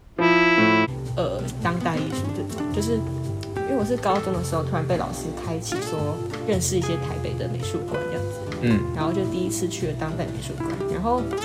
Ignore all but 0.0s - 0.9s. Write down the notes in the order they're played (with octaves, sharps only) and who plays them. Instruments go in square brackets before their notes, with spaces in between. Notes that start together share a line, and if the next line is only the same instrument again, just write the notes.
[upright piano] F3 [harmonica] E4
[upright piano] A2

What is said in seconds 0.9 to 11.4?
呃当代艺术这种，就是因为我是高中的时候突然被老师开启说认识一些台北的美术馆这样子，嗯，然后就第一次去了当代美术馆，然后